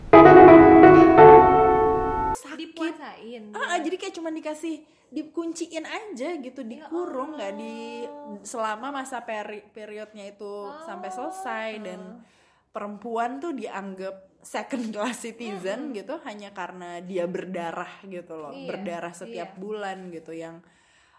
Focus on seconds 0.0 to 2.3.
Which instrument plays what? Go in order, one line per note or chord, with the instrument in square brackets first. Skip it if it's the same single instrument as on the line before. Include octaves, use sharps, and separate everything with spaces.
[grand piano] E4 G#4
F#4
F#4
E4
F#4
F#4 A4